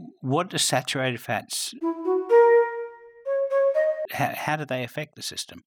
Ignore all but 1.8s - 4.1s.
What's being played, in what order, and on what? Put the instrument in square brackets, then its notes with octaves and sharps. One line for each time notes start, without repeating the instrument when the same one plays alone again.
[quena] E4
F#4
A#4
C#5
C#5
D#5